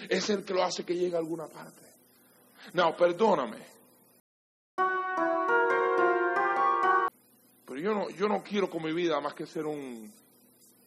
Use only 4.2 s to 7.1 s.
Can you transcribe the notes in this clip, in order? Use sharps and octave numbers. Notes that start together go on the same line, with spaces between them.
F#4
E4
A#4
C5
F4
G4
C#6
F#4